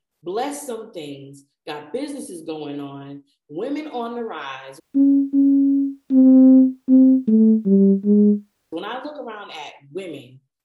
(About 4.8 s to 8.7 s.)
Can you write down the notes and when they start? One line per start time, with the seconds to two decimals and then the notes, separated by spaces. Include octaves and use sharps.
4.95 C#4
5.34 C#4
6.11 C4
6.88 C4
7.27 A3
7.66 G3
8.05 G#3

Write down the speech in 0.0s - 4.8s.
blessed some things, got businesses going on, women on the rise.